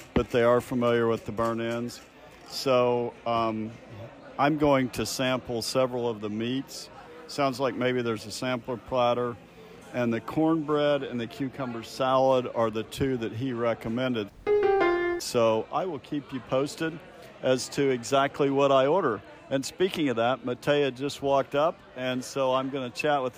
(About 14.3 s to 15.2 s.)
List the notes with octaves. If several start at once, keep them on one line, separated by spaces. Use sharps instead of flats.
G#4
G4
F4